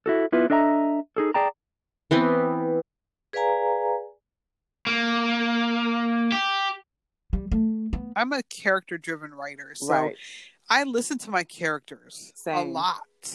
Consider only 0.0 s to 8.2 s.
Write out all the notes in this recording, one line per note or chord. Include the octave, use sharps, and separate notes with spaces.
E4 F#4 A4
B3 E4 F4 B4
D4 A4 D#5 E5 G5 A#5
D#4 G#4 A4
G#4 D5 G5 A5 A#5
E3 B3 C4
G#4 B4 D5 F5 G#5 A#5
A#3
G4
G3
A3
B3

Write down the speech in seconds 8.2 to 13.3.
I'm a character driven writer, so right. I listen to my characters a lot.